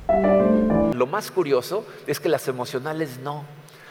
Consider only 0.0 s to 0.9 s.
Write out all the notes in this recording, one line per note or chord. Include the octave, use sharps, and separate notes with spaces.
G3 E5
D4 D5
A3 C5
D4
E3 D5